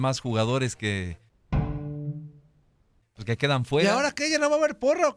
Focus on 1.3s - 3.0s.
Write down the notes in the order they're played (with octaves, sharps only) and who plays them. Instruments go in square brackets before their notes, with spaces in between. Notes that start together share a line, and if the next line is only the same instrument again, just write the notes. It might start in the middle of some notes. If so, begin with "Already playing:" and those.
[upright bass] D3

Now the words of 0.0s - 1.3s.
más jugadores que,